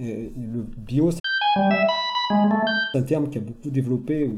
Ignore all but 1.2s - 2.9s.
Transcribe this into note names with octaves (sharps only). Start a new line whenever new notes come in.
G6
G#5
G3
E5
B5
B5
G#3
A3
G6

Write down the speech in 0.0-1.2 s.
Et le bios,